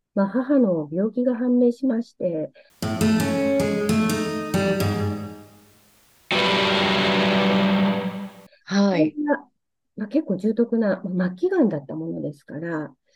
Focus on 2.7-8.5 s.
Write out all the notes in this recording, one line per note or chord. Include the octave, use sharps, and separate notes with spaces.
A2
A3
C#4
G#3
A3
D#4
G3
G#2
F#3 G3 G4 A#4 B4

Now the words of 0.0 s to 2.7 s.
まあ、母の病気が判明しまして、